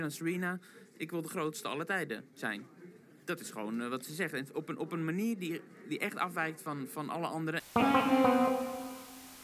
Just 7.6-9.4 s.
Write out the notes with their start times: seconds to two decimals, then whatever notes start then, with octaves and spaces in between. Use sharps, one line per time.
7.76 A#3
7.80 B3 C#4
7.94 C4
8.09 C4
8.24 B3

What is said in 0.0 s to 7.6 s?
dan Serena. Ik wil de grootste alle tijden zijn. Dat is gewoon eh, wat ze zegt. En op een, op een manier die, die echt afwijkt van, van alle anderen.